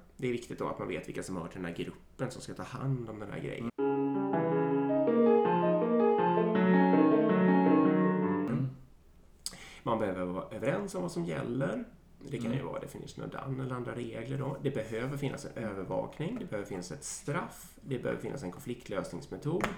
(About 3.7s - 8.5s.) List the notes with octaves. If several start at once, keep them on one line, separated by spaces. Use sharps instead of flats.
C#3
C#3
G3
E3
C#3
C#3
D#4
A#3
G#4
F3
D#4
A#3
G#4
F3
A3
F#3
C#4
D#3
A3
F#3
C#4
D#3
F#3
D3
G2